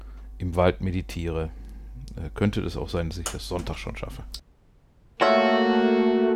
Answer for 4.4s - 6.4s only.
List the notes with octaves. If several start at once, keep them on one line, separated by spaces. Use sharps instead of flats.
A3 A#3 F4 F#4 C#5 E5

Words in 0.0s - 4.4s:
im Wald meditiere, äh, könnte es auch sein, dass ich das Sonntag schon schaffe.